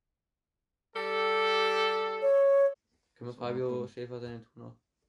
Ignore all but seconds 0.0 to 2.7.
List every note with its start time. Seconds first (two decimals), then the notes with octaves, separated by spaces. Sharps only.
0.95 G3 G4 A4
2.22 C#5